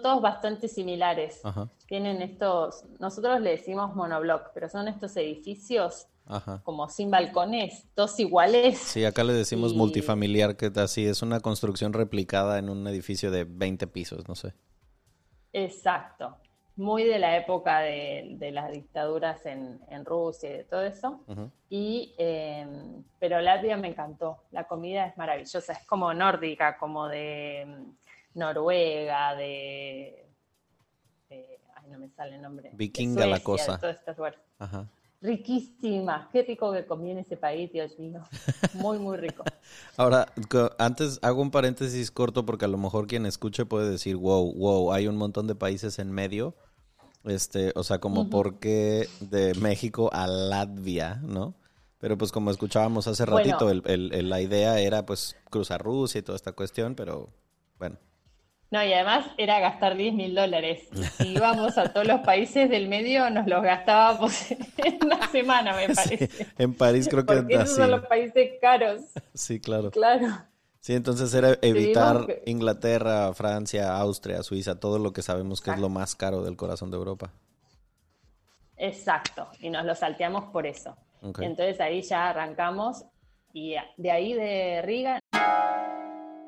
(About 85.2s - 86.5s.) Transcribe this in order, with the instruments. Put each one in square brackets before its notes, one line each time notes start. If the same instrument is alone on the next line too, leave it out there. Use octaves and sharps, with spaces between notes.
[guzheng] D#4 E4 F#4 G#4 C#5 F5